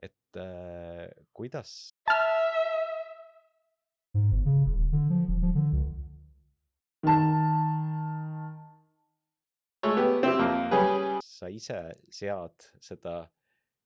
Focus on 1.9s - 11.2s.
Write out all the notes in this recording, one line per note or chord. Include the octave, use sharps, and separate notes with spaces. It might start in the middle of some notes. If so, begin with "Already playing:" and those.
E5 A5 F6
G#2
G1
C#3
D#1
D3
F3
D#1
F3
D3
C#2
D#3 A5
G#3 A3 C#5
B3 G4
C4 E4 G4
F2 A#3
G3 C#4 G#4 B4